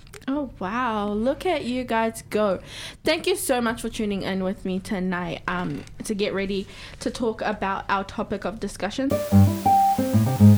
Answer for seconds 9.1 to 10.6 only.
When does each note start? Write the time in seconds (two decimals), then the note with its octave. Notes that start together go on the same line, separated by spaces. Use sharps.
9.11 D5
9.32 G2
9.47 E4
9.66 G5
9.98 C4
10.13 A2
10.26 C3
10.40 G#2